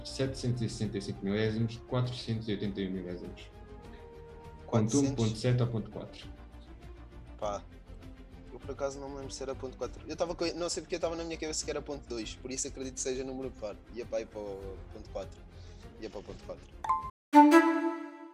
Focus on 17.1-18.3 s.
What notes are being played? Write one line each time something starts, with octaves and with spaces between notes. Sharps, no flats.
D4
E4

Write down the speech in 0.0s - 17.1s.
765 milésimos, 481 milésimos. Ponto 1, 400. ponto 7 ou ponto 4. Pá. Eu por acaso não me lembro se era ponto 4. Eu estava. Não sei porque eu estava na minha cabeça que era ponto 2, por isso acredito que seja número par. Ia para ir para o ponto 4. Ia para o ponto 4.